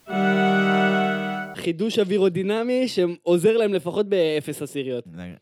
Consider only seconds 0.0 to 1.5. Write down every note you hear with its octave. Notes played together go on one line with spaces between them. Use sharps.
D#3 G3 E5 F#5